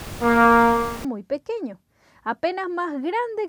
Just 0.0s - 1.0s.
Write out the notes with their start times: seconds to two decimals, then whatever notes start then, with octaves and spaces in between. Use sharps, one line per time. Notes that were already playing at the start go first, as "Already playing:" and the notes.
0.21 A#3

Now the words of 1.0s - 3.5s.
muy pequeño, apenas más grande